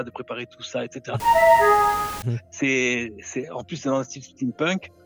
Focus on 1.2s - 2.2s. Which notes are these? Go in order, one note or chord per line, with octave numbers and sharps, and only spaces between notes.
A#5
E5
A#5
G#4